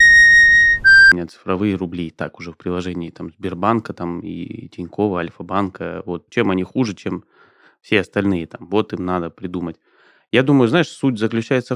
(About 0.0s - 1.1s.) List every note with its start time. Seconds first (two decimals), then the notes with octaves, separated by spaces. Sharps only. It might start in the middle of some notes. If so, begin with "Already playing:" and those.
Already playing: A#6
0.85 G6